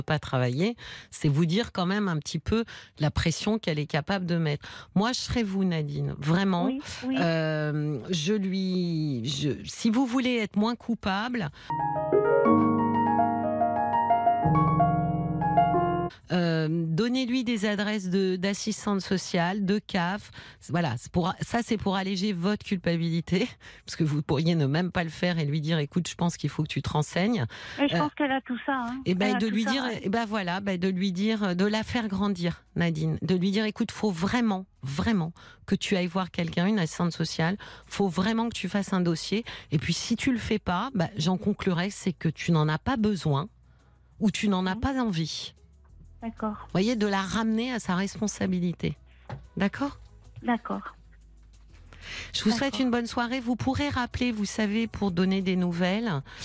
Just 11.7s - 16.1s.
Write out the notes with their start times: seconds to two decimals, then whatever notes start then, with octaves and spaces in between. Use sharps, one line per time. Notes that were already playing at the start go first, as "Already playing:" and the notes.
Already playing: D#2 C#3 A#5
11.79 G#5
11.96 D#5
12.13 G#4
12.25 A#4
12.29 C#5
12.45 G#2 D#3 A#3 C#6
12.61 C#6
12.78 A#5
12.94 A#5
13.06 G#5
13.19 F5
13.43 D#5
13.61 F5
13.76 G#5
13.93 A#5
14.10 F5
14.26 F5
14.43 F1 D#2 D#3 G#5
14.55 C#6
14.68 C#6
14.80 F5
15.41 G#5
15.57 F5
15.74 F4